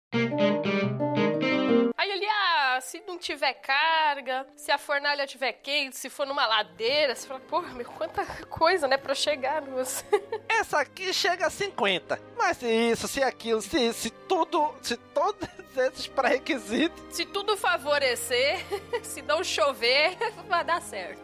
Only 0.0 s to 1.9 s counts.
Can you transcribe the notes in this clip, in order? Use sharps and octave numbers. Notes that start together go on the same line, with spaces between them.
C3 A#3
D4
G#3
D#3
G3 G#3
C3
D4
D#3 G#3
D#4
C4
G3
A#3